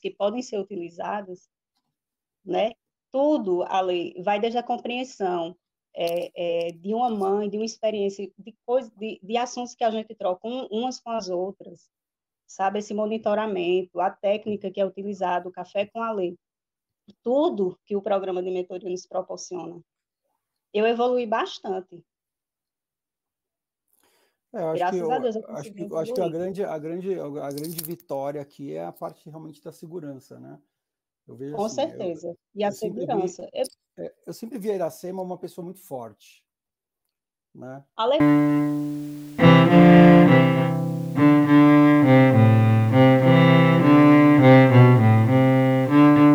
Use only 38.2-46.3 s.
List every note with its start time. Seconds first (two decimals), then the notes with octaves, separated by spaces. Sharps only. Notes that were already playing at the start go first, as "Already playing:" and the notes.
Already playing: D3
39.40 C3 E3
39.69 D3 F3
40.28 C3 E3
41.17 D3
41.47 D3
42.05 C3
42.35 A2
42.93 C3
43.23 C3 E3
43.83 D3
44.41 C3
44.71 B2
45.00 A2
45.29 C3
45.89 D3